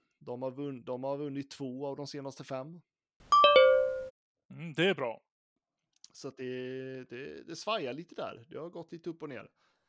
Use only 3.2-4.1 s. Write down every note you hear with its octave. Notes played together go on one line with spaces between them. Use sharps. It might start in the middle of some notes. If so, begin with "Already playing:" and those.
D6
D5
C5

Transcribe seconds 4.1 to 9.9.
Mm, det är bra. Så att det, det, det svajar lite där. Det har gått lite upp och ner.